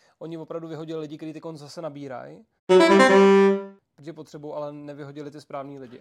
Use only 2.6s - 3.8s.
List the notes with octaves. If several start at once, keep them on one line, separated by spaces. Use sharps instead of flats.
F#3
E4
G3
C4
G3